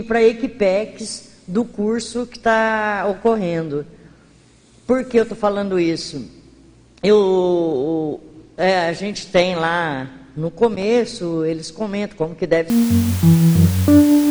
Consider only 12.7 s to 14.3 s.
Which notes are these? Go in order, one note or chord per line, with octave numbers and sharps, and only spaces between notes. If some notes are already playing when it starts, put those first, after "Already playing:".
Already playing: A#3
F#2
E3
F#2
D4